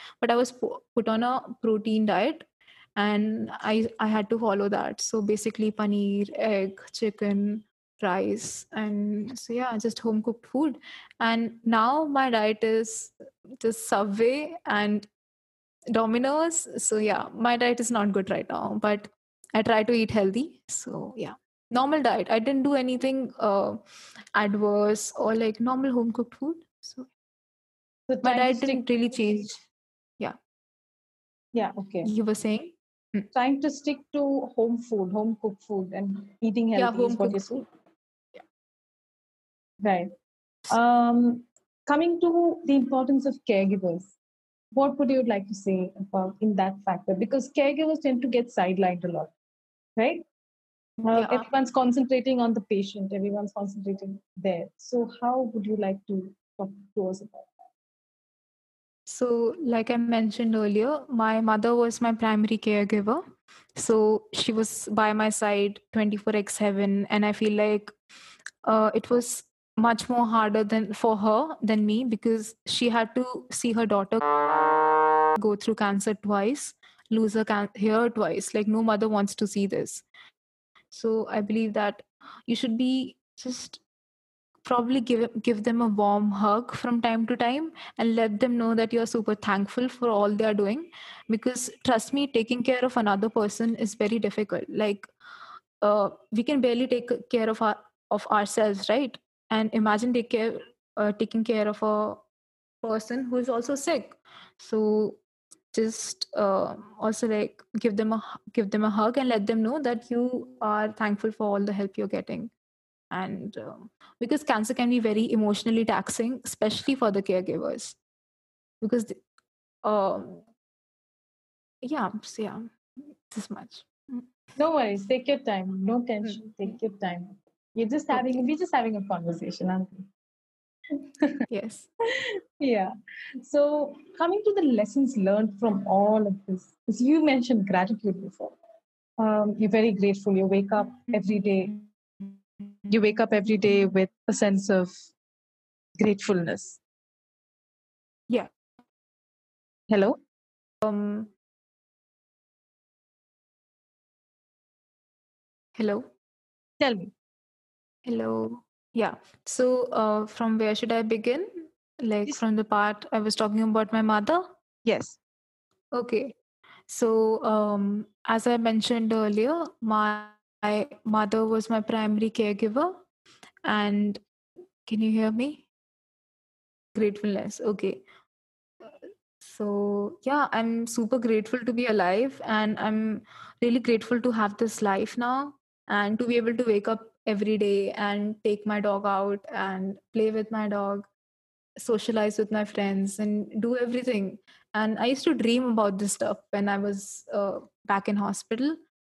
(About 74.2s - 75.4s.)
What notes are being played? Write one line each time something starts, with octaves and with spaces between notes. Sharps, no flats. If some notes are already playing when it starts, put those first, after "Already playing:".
Already playing: D3
D#3